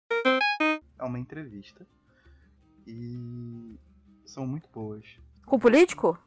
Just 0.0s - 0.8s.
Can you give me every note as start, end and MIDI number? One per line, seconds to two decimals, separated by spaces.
0.11 0.20 70
0.25 0.38 60
0.41 0.53 80
0.60 0.73 63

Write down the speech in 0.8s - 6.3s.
é uma entrevista e são muito boas. Com político?